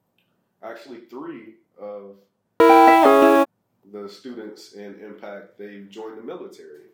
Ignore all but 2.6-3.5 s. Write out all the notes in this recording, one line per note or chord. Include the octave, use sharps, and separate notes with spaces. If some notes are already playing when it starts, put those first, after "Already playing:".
Already playing: E4 A#4
G5
E5
C#4 G#4
E4